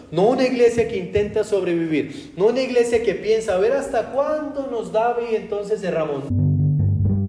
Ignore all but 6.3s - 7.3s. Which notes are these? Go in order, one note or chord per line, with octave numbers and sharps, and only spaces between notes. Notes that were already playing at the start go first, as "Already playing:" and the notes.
Already playing: G2 B3
D3
D3
G2 A3
G2
A3
G3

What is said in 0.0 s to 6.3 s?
No una iglesia que intenta sobrevivir. No una iglesia que piensa, a ver hasta cuándo nos da y entonces cerramos.